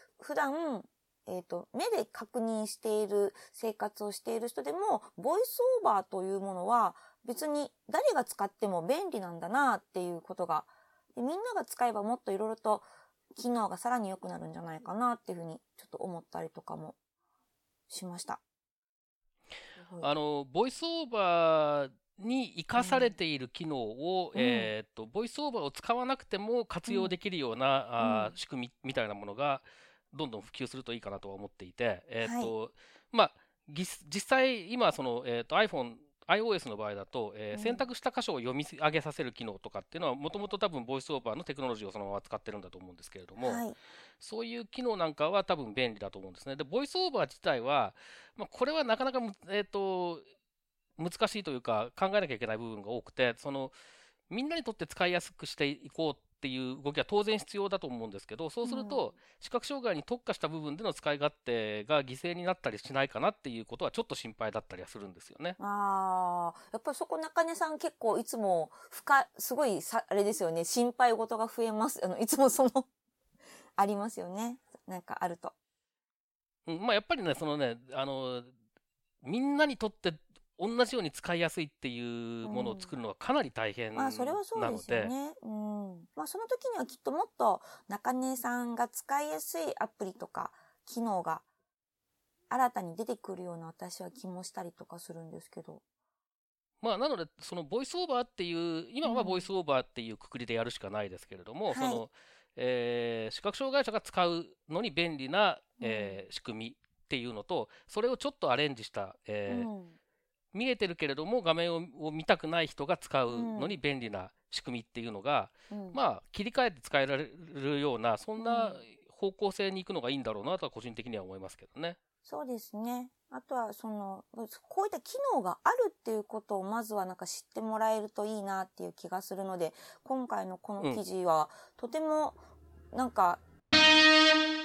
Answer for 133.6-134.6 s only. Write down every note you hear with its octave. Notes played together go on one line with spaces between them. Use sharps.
D#4